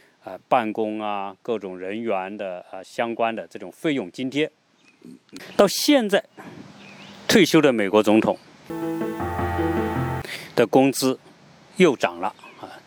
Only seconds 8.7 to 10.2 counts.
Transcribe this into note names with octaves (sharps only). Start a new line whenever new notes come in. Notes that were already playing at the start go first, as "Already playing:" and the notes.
Already playing: E3 A3
E3
A3
F2
F2
E3
A3
C3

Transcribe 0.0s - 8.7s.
啊，办公啊，各种人员的啊相关的这种费用津贴，到现在退休的美国总统